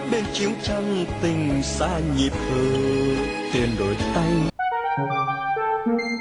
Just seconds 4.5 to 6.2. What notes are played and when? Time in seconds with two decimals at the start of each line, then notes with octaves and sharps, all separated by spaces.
4.59 F#5
4.72 A#4
4.84 G5
4.97 C#3
5.10 D6
5.27 G5
5.56 A4
5.86 A#3
5.99 C7